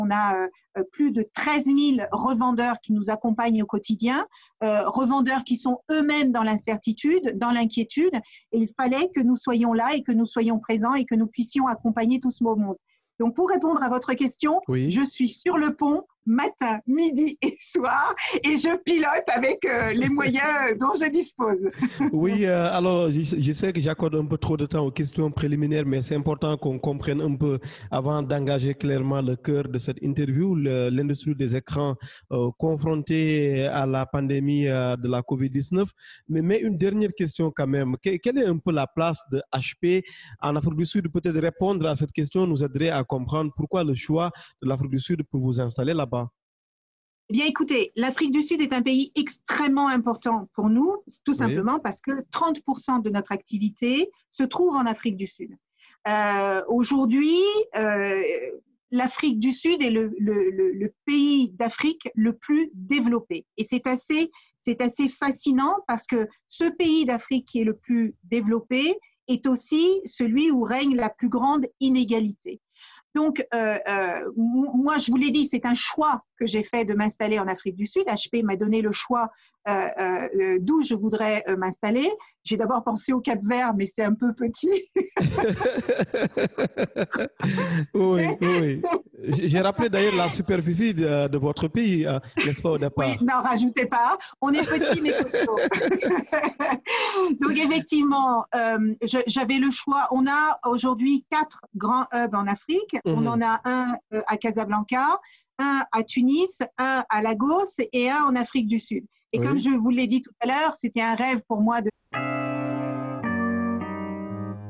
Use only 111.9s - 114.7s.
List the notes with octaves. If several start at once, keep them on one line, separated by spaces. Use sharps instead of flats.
C3 D4 G#4 E5 F5
F#2 A#3 D5
G3 D#4
G#2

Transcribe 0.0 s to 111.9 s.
On a euh, plus de 13 000 revendeurs qui nous accompagnent au quotidien, euh, revendeurs qui sont eux-mêmes dans l'incertitude, dans l'inquiétude. Et il fallait que nous soyons là et que nous soyons présents et que nous puissions accompagner tout ce monde. Donc, pour répondre à votre question, je suis sur le pont matin, midi et soir et je pilote avec euh, les moyens dont je dispose. oui, euh, alors je, sais que j'accorde un peu trop de temps aux questions préliminaires, mais c'est important qu'on comprenne un peu avant d'engager clairement le cœur de cette interview, l'industrie des écrans euh, confrontée à la pandémie de la COVID-19. Mais, mais une dernière question quand même, quelle est un peu la place de HP en Afrique du Sud? Peut-être répondre à cette question nous aiderait à comprendre pourquoi le choix de l'Afrique du Sud pour vous installer là-bas. Eh bien, écoutez, l'Afrique du Sud est un pays extrêmement important pour nous, tout simplement parce que 30% de notre activité se trouve en Afrique du Sud. Euh, Aujourd'hui, euh, l'Afrique du Sud est le, le, le, pays d'Afrique le plus développé. Et c'est assez, c'est assez fascinant parce que ce pays d'Afrique qui est le plus développé est aussi celui où règne la plus grande inégalité. Donc, euh, euh, moi, je vous l'ai dit, c'est un choix que j'ai fait de m'installer en Afrique du Sud. HP m'a donné le choix euh, euh d'où je voudrais euh, m'installer. J'ai d'abord pensé au Cap Vert, mais c'est un peu petit. oui, oui. J'ai rappelé d'ailleurs la superficie de, votre pays, n'est-ce pas, au départ? Oui, n'en rajoutez pas. On est petit, mais costaud. Donc, effectivement, euh, j'avais le choix. On a aujourd'hui quatre grands hubs en Afrique. On mhm. en a un à Casablanca, un à Tunis, un à Lagos et un en Afrique du Sud. Et comme je vous l'ai dit tout à l'heure, c'était un rêve pour moi de